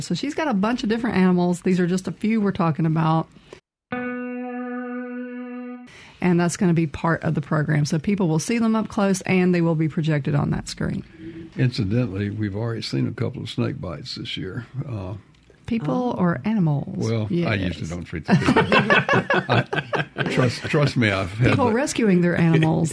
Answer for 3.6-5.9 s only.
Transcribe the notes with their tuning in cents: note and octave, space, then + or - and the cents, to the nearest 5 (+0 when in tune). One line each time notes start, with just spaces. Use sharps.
B3 +0